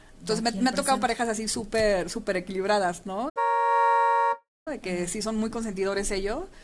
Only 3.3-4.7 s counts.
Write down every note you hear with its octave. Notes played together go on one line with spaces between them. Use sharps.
A#4 C#5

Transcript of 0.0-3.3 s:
Entonces me, ha tocado parejas así súper súper equilibradas, ¿no?